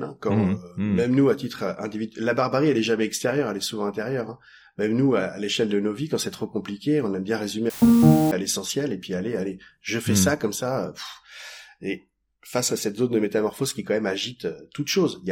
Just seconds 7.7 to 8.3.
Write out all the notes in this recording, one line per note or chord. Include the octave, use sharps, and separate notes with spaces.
A#3
D#3